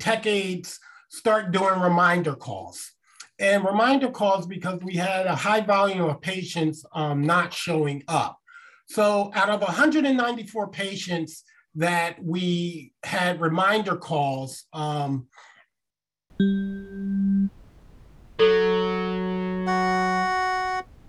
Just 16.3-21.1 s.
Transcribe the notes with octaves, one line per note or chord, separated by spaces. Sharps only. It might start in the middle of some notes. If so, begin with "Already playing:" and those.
G3
F#3 A4
F#4 F#5